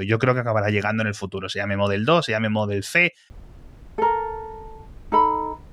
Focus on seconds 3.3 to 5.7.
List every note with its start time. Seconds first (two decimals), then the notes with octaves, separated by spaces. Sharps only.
3.98 A4 A#4
5.12 D#4 A4 B5